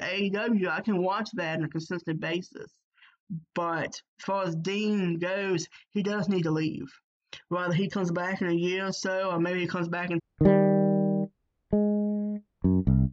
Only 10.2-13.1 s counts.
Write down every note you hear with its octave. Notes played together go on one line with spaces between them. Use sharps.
D#3 G3
G#3
F#2
C2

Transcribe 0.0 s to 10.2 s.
AEW, I can watch that on a consistent basis. But as far as Dean goes, he does need to leave. Whether he comes back in a year or so, or maybe he comes back in